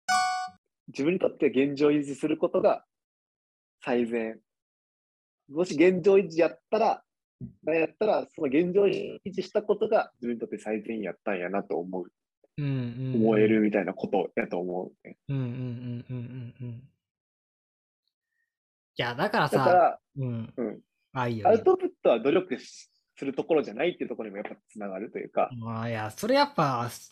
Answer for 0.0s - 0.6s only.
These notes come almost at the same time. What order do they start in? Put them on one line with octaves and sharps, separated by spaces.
F#5 D6 C#6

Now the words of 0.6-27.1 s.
自分にとって現状維持することが最善。もし現状維持やったら、やったら、その現状維持したことが自分にとって最善やったんやなと思う、うんうん。思え。るみたいなことやと思うね。うんうんうんうんうんうん。いや、だからさ、だから、うん。うんあ、いいよ。アいいよウトプットは努力しするところじゃないっていうところにもやっぱつながるというか、まあ、いや、それやっぱ、